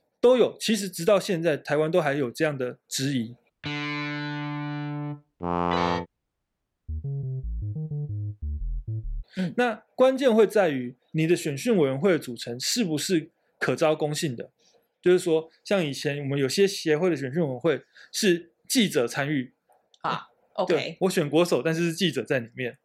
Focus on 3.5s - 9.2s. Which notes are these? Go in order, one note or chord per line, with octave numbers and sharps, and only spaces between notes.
D3
F2
B4 A5
D#2
C#3
C3
A1
G#2
D#3
D3
G#2
D2
E1
A2
D1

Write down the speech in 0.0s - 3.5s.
都有。其实直到现在，台湾都还有这样的质疑。